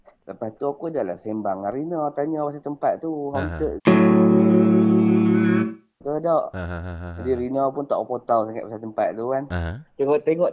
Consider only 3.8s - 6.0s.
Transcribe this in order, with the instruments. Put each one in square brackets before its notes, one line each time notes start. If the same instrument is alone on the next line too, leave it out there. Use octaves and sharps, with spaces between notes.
[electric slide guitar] A2 F#3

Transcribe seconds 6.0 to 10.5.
ke tak? Ha ha ha. ha. Jadi Rina pun tak apa tahu sangat pasal tempat tu kan. Ha. Tengok-tengok